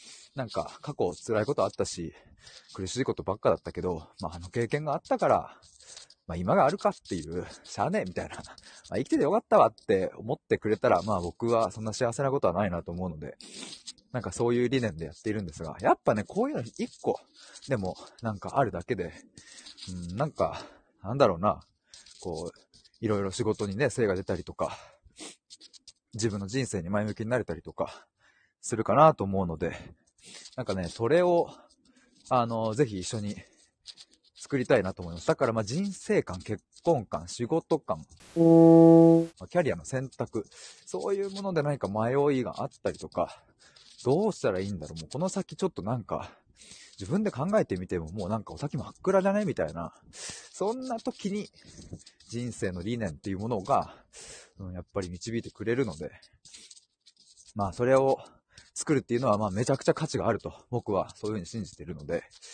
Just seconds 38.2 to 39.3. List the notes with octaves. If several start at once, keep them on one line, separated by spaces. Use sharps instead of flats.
E3